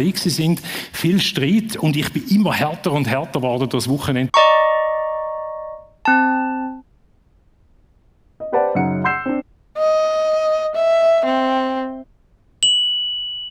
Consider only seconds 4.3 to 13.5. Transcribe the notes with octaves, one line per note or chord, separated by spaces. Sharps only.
D5 D#5 A#5 C#6
C4 A5
D#5
G4 B4 C5 D5 F#5 A5
F#2 C#3 D#4 F#5 C#7
F#5 C6 E6 G6 C7 E7
C4 D4
D#5
E5
C4
F#7